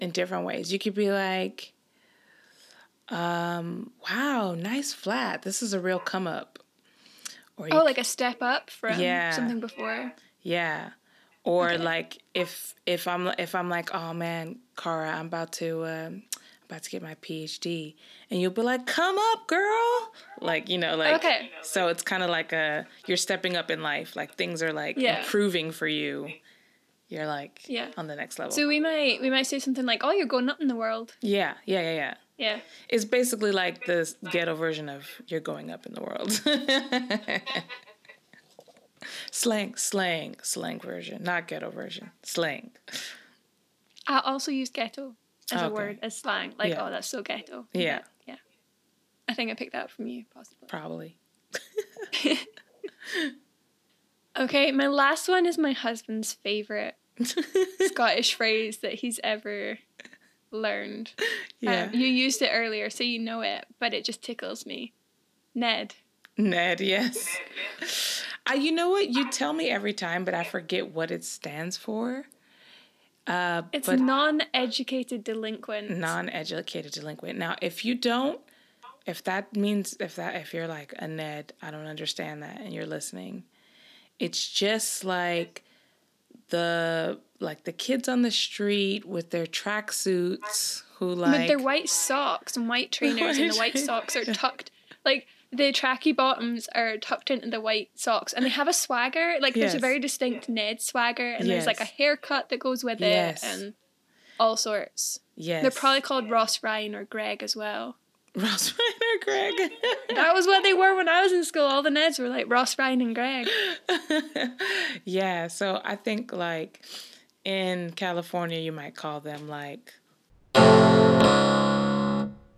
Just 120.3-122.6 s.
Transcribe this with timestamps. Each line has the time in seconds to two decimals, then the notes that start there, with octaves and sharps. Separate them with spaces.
120.55 F2 A2 C3
121.21 C#2 G#2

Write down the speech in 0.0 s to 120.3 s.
in different ways. You could be like um, wow, nice flat. This is a real come up. Or oh, like a step up from yeah, something before. Yeah. Or okay. like if if I'm if I'm like, oh man, Cara, I'm about to um, about to get my PhD, and you'll be like, come up, girl. Like you know, like okay. So it's kind of like a you're stepping up in life. Like things are like yeah. improving for you. You're like yeah. on the next level. So we might we might say something like, oh, you're going up in the world. Yeah, yeah, yeah, yeah. Yeah. It's basically like the ghetto version of you're going up in the world. slang, slang, slang version, not ghetto version. Slang. I also use ghetto as okay. a word, as slang. Like, yeah. oh, that's so ghetto. Yeah. yeah. I think I picked that up from you, possibly. Probably. okay, my last one is my husband's favorite Scottish phrase that he's ever learned. Yeah. Um, you used it earlier, so you know it, but it just tickles me. Ned. Ned, yes. Uh, you know what? You tell me every time, but I forget what it stands for. Uh, it's non-educated delinquent. Non-educated delinquent. Now, if you don't, if that means if that if you're like a Ned, I don't understand that, and you're listening, it's just like the like the kids on the street with their tracksuits who like with their white socks and white trainers and the white socks are tucked like the tracky bottoms are tucked into the white socks and they have a swagger like yes. there's a very distinct Ned swagger and yes. there's like a haircut that goes with yes. it and all sorts. Yes. They're probably called Ross Ryan or Greg as well. Ross Ryan or Greg. that was what they were when I was in school. All the Neds were like Ross Ryan and Greg. yeah, so I think like in California you might call them like